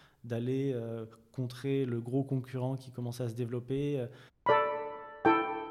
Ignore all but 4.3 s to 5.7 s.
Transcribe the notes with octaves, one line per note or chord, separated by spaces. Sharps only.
A4 D5 B5
E4 A4 G5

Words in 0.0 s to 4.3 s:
d'aller euh, contrer le gros concurrent qui commençait à se développer euh,